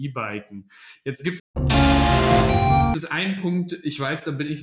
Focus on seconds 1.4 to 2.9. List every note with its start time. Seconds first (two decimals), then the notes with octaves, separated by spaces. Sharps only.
1.56 D1 B1 C#3
1.70 F1 C#2 A2 C#4 F4
2.03 C3
2.31 G#1 A#2 D#3
2.49 F2 G#2 G5
2.66 D1 C#3 A#3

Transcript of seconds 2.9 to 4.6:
es einen Punkt, ich weiß, da bin ich